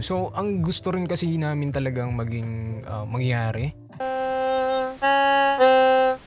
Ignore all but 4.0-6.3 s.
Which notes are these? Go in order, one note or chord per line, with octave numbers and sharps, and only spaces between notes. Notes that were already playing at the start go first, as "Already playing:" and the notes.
Already playing: C4
C#4
C4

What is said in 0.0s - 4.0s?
So, ang gusto rin kasi namin talagang maging uh, mangyari